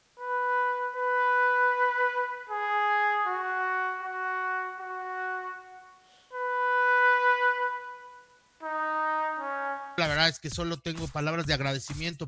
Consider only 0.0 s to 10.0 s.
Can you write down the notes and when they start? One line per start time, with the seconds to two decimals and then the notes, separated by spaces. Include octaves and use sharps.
0.20 B4
0.96 B4
2.49 G#4
3.26 F#4
4.03 F#4
4.80 F#4
6.33 B4
8.63 D#4
9.39 C#4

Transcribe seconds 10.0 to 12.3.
la verdad es que solo tengo palabras de agradecimiento